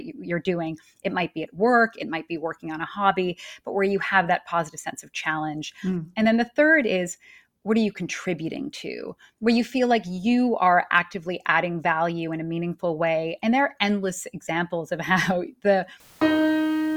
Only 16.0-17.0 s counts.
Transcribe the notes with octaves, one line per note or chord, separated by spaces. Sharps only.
D#4 D#5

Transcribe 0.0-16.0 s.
you, are doing. It might be at work it might be working on a hobby but where you have that positive sense of challenge. Mm. and then the third is what are you contributing to? Where you feel like you are actively adding value in a meaningful way. And there are endless examples of how the